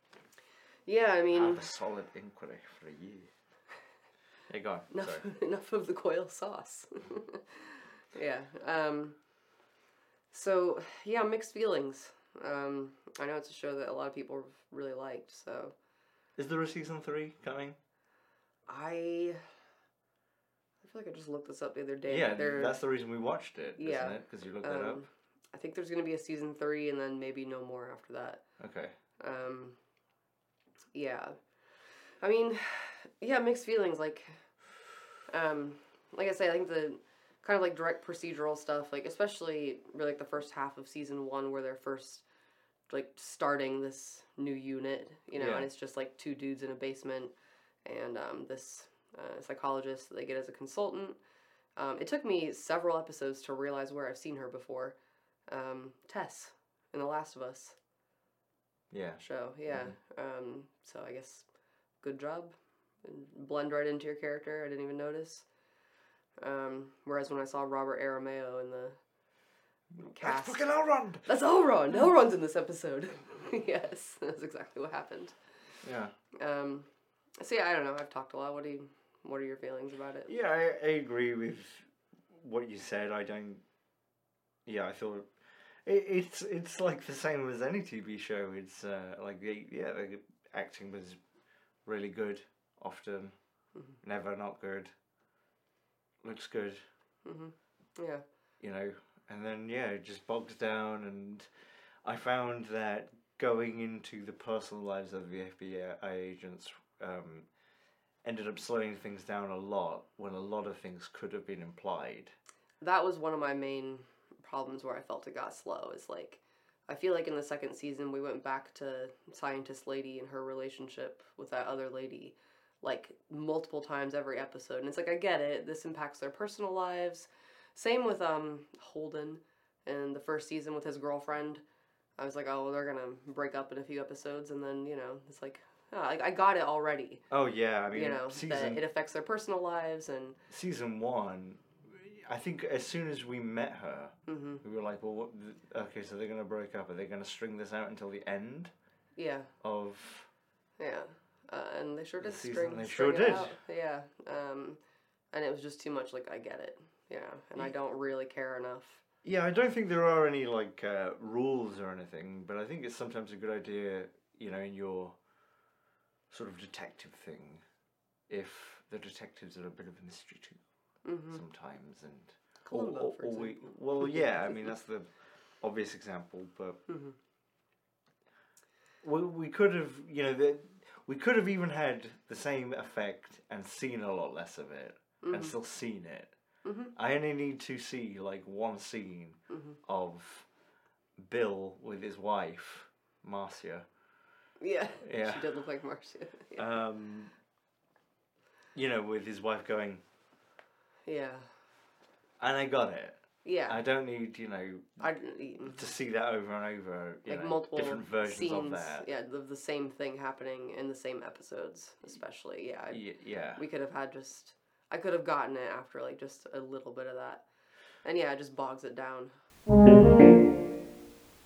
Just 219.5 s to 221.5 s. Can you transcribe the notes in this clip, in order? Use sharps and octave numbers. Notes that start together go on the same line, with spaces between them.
C2 G#3
B2 G3
D2 A#3
D3 F3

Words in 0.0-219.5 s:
yeah, I mean, Have a solid inquiry for a year. Yeah, go enough, Sorry. enough of the quail sauce. yeah. Um, so yeah, mixed feelings. Um, I know it's a show that a lot of people really liked. So Is there a season three coming? I, I feel like I just looked this up the other day. Yeah, There- that's the reason we watched it, Yeah. not it? Because you looked that up. um, I think there's gonna be a season three, and then maybe no more after that. Okay. Um, yeah, I mean, yeah, mixed feelings. Like, um, like I say, I think the kind of like direct procedural stuff, like especially really like the first half of season one, where they're first like starting this new unit, you know, Yeah. and it's just like two dudes in a basement, and um, this uh, psychologist that they get as a consultant. Um, it took me several episodes to realize where I've seen her before. Um, Tess in The Last of Us Yeah. show. Yeah. Um, so I guess good job. And blend right into your character. I didn't even notice. Um, whereas when I saw Robert Aramayo in the cast, That's fucking Elrond! that's Elrond. Elrond's in this episode. yes, that's exactly what happened. Yeah. Um, so yeah, I don't know. I've talked a lot. What do you? What are your feelings about it? Yeah, I, I agree with what you said. I don't. Yeah, I thought it, it's it's like the same as any TV show. It's uh, like the yeah, the acting was really good. Often, never not good. Looks good, Yeah. you know. And then yeah, it just bogs down. And I found that going into the personal lives of the FBI agents um, ended up slowing things down a lot when a lot of things could have been implied. that was one of my main problems where I felt it got slow. Is like, I feel like in the second season we went back to scientist lady and her relationship with that other lady, like multiple times every episode. And it's like I get it. This impacts their personal lives. Same with um Holden in the first season with his girlfriend. I was like, oh, well, they're gonna break up in a few episodes, and then you know, it's like, oh, I, I got it already. Oh yeah, I mean You know, season that it affects their personal lives, and season one. I think as soon as we met her, Mm-hmm. we were like, "Well, what, okay, so they're gonna break up. Are they gonna string this out until the end yeah. of?" Yeah, uh, and they sure did The string. they string sure did. out. Yeah, um, and it was just too much. Like I get it, yeah, and I don't really care enough. Yeah, I don't think there are any like uh, rules or anything, but I think it's sometimes a good idea, you know, in your sort of detective thing, if the detectives are a bit of a mystery too. Mm-hmm. sometimes, and Columbo, or, for or we, well, yeah, I mean that's the obvious example, but mm-hmm. we we could have, you know, the, we could have even had the same effect and seen a lot less of it, and mm-hmm. still seen it. I only need to see like one scene of Bill with his wife, Marcia. Yeah. Yeah. She did look like Marcia. yeah. Um, you know, with his wife going, yeah. and I got it. Yeah. I don't need, you know, I didn't to see that over and over. You like know, multiple different versions scenes. of that. Yeah, of the same thing happening in the same episodes, especially. Yeah. I- yeah. we could have had just I could have gotten it after like just a little bit of that. And yeah, it just bogs it down